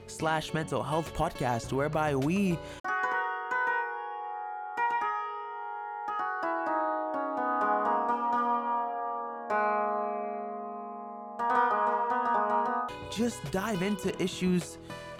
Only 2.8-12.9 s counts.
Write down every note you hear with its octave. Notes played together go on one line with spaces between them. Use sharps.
F#4 G#4
B4
A#4
B4
A#4
A#4
A#4
G#4
G#4
F#4
E4
D#4
C#4
B3
G#3
A#3
A#3
A#3
G#3
A#3
B3
A#3
G#3
A#3
B3
A#3
G#3
A#3
B3